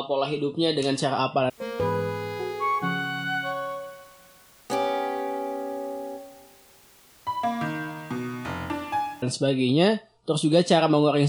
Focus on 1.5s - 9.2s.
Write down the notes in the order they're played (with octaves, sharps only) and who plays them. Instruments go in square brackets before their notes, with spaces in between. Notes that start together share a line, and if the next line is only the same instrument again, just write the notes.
[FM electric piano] A3 C5 [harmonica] A#3
[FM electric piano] G#2 E3 [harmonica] G#4 [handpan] B4
[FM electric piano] F#4 A4 F#5
[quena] C#6
[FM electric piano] C#3 F3 C#4 [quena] F#5
[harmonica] C#5
[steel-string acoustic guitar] B3 C#4 G4
[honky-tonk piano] B5
A#3
D#3
B2
F1
D4
G#5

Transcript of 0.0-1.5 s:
pola hidupnya dengan cara apa